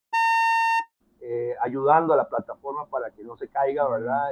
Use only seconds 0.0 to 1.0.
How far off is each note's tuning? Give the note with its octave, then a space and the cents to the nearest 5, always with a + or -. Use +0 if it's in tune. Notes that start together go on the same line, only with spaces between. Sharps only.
A#5 -40